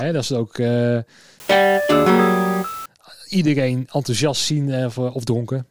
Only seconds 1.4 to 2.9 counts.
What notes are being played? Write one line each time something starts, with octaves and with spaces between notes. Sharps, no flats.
G3 D5 F#5 G5 A6
D#2 D4 F#4 G#4 D5 E6
F#3 G3 A#3
A#4 D#6 G#6
E6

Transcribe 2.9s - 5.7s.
iedereen enthousiast zien of, of dronken.